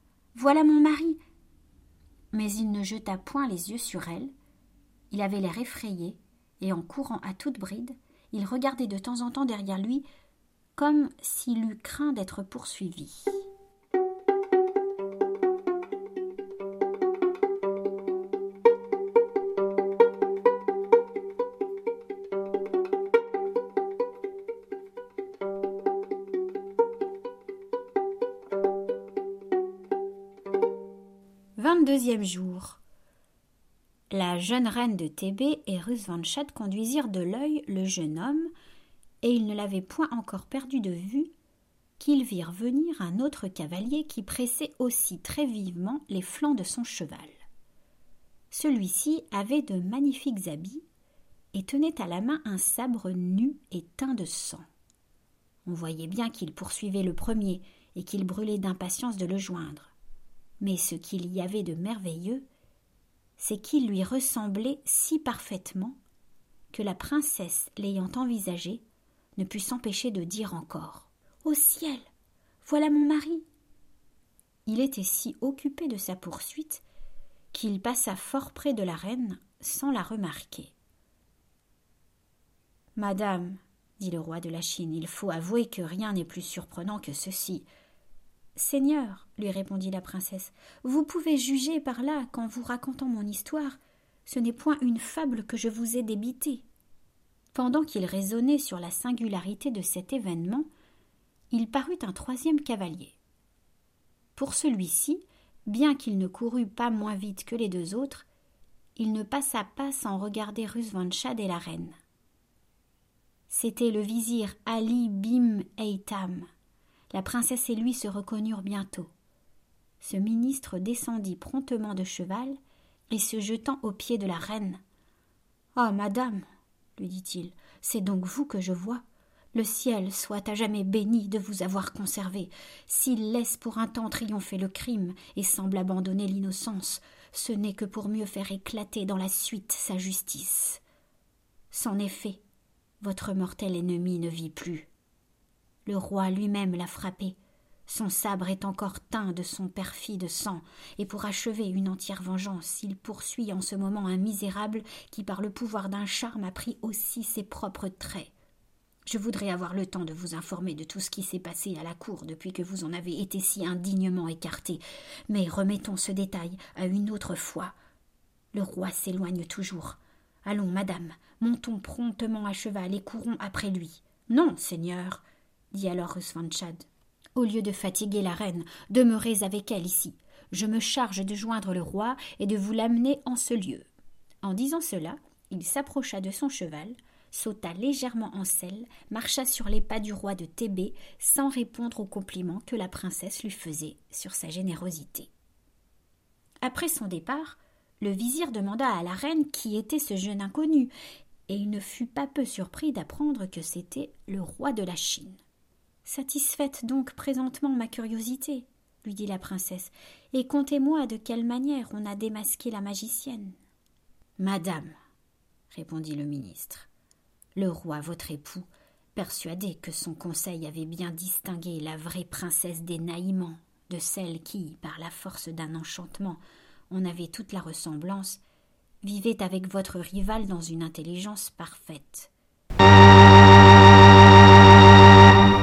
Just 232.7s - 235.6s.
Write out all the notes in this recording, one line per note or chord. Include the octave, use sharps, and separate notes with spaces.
G2 A#5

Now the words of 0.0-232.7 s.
Voilà mon mari mais il ne jeta point les yeux sur elle. Il avait l'air effrayé, et en courant à toute bride, il regardait de temps en temps derrière lui, comme s'il eût craint d'être poursuivi. Vingt-deuxième jour. La jeune reine de Thébé et Rus van conduisirent de l'œil le jeune homme, et ils ne l'avaient point encore perdu de vue qu'ils virent venir un autre cavalier qui pressait aussi très vivement les flancs de son cheval. Celui-ci avait de magnifiques habits et tenait à la main un sabre nu et teint de sang. On voyait bien qu'il poursuivait le premier et qu'il brûlait d'impatience de le joindre. Mais ce qu'il y avait de merveilleux, c'est qu'il lui ressemblait si parfaitement que la princesse, l'ayant envisagé, ne put s'empêcher de dire encore Au ciel Voilà mon mari Il était si occupé de sa poursuite qu'il passa fort près de la reine sans la remarquer. Madame, dit le roi de la Chine, il faut avouer que rien n'est plus surprenant que ceci. Seigneur, lui répondit la princesse, vous pouvez juger par là qu'en vous racontant mon histoire, ce n'est point une fable que je vous ai débitée. Pendant qu'il raisonnait sur la singularité de cet événement, il parut un troisième cavalier. Pour celui-ci, bien qu'il ne courût pas moins vite que les deux autres, il ne passa pas sans regarder Rusvanchad et la reine. C'était le vizir Ali Bim Eitam, la princesse et lui se reconnurent bientôt. Ce ministre descendit promptement de cheval et se jetant aux pieds de la reine. Ah. madame, lui dit-il, c'est donc vous que je vois. Le ciel soit à jamais béni de vous avoir conservé. S'il laisse pour un temps triompher le crime et semble abandonner l'innocence, ce n'est que pour mieux faire éclater dans la suite sa justice. C'en est fait. Votre mortel ennemi ne vit plus. Le roi lui-même l'a frappé. Son sabre est encore teint de son perfide sang, et pour achever une entière vengeance, il poursuit en ce moment un misérable qui, par le pouvoir d'un charme, a pris aussi ses propres traits. Je voudrais avoir le temps de vous informer de tout ce qui s'est passé à la cour depuis que vous en avez été si indignement écarté, mais remettons ce détail à une autre fois. Le roi s'éloigne toujours. Allons, madame, montons promptement à cheval et courons après lui. Non, seigneur, dit alors Rusvanchad. Au lieu de fatiguer la reine, demeurez avec elle ici. Je me charge de joindre le roi et de vous l'amener en ce lieu. En disant cela, il s'approcha de son cheval, sauta légèrement en selle, marcha sur les pas du roi de Thébé sans répondre aux compliments que la princesse lui faisait sur sa générosité. Après son départ, le vizir demanda à la reine qui était ce jeune inconnu, et il ne fut pas peu surpris d'apprendre que c'était le roi de la Chine. Satisfaites donc présentement ma curiosité, lui dit la princesse, et contez-moi de quelle manière on a démasqué la magicienne. Madame, répondit le ministre, le roi votre époux, persuadé que son conseil avait bien distingué la vraie princesse des Naïmans de celle qui, par la force d'un enchantement, en avait toute la ressemblance, vivait avec votre rivale dans une intelligence parfaite.